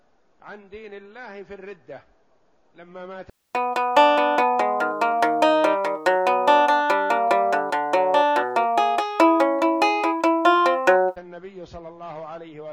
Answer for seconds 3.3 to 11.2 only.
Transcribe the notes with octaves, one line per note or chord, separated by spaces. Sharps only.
B3
B3
D4
B3
B3
G#3
D#3
A#3
D#3
D#4
G3
D#3
F#3
B3
D4
D4
G3
A#3
G3
D3
D3
F#3
D4
B2
A#3
G#4
G#4
E4
C#4
E4
G#4
E4
E4
F4
C4
F#3